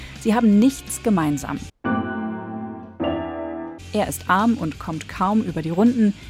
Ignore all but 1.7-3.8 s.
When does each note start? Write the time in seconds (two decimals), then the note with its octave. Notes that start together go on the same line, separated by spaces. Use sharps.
1.84 F#2 A2 A#3 C4 D6 F#6
3.00 E2 C4 D4 D5 E5 F7